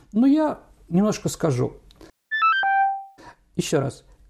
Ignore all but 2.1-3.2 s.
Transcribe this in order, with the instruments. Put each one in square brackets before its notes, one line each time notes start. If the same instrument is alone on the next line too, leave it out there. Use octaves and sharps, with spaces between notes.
[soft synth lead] A6
E6
G6
G5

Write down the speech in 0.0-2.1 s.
Но я немножко скажу.